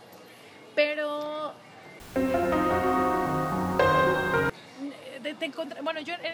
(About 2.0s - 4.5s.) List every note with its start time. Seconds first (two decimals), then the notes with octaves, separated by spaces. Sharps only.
2.16 F#3 C4
2.34 F4
2.43 F#2
2.52 D#4
2.71 F#3 F#4
2.97 F#3
3.25 D#3
3.52 F#2
3.79 D#3 C5
4.07 F#3
4.34 C#3 A#4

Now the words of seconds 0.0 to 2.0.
pero